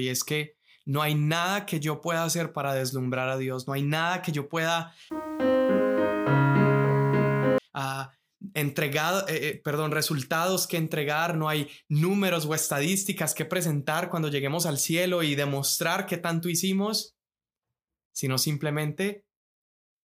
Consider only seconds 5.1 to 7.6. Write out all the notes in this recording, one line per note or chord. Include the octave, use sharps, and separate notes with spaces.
D#4
C4
G#3
D#4
C#3
G#3
C#3
G#3
C4